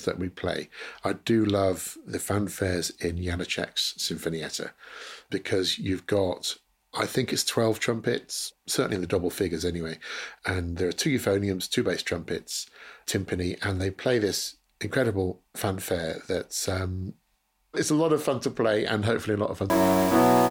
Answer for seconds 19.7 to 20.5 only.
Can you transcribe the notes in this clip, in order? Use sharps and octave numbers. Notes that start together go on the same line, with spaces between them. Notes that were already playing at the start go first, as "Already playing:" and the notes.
Already playing: F#2 F#3 E4
B2 F#3 B3 E4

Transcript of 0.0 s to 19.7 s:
that we play. I do love the fanfares in Janacek's Sinfonietta because you've got I think it's 12 trumpets, certainly in the double figures anyway. And there are two euphoniums, two bass trumpets, timpani, and they play this incredible fanfare that's um, it's a lot of fun to play and hopefully a lot of fun